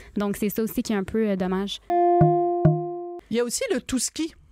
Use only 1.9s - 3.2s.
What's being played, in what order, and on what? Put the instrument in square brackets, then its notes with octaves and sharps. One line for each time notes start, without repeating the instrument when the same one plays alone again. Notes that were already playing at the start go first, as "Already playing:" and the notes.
Already playing: [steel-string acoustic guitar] F4
[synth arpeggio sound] D#3
D#3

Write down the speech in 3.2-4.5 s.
Il y a aussi le tout ski.